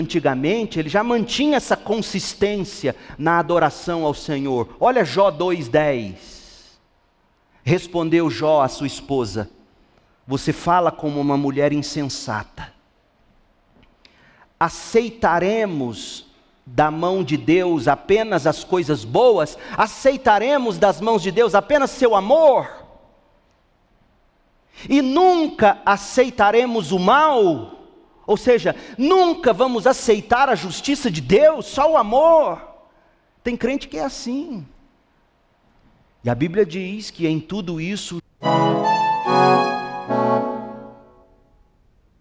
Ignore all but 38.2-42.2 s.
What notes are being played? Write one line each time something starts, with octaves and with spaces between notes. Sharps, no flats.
C#3 E3 G#3 B5
A5
C#3 F#3 B3 F#4 G#5
B2 A3 C#4